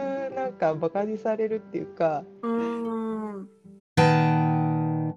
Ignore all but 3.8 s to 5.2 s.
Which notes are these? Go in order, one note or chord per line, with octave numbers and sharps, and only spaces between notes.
A#2 D#3 B4 F#5 G5 A5